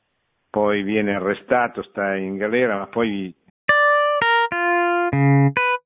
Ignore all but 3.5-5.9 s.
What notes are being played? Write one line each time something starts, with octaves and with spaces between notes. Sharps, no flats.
D5
A#4
F4
C#3
B4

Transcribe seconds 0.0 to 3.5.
poi viene arrestato, sta in galera, ma poi